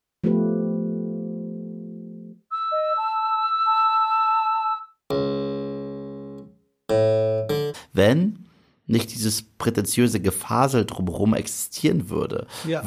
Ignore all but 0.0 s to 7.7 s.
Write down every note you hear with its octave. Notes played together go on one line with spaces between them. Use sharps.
F3 A3 B3 F4 G4 B4
E6
D#5
A5
A5
C#2
A2
D3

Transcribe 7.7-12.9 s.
wenn nicht dieses prätentiöse Gefasel drumherum existieren würde, Ja.